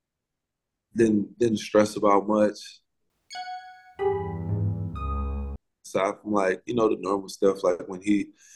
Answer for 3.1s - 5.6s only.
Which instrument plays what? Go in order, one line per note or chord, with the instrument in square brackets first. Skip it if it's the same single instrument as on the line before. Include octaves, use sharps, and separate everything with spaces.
[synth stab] F#5 G#6 C#7
[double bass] E2 G2 [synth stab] G4 G#4 B5
[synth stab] G#2
[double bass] C#2 [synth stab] D#6